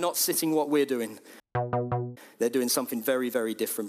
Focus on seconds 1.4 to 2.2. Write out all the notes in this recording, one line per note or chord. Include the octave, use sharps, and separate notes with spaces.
B2
B2
B2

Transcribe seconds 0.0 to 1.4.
not sitting what we're doing.